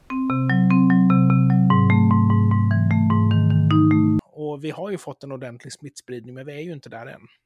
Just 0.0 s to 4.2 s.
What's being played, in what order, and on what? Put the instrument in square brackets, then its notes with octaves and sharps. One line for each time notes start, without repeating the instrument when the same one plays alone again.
[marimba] C4
C3
F#3
C4
F#3
C3
C3
F#3
G#2
A3
G#2
G#2
G#2
E3
A3
G#2
D#3
D#3
D#4
A3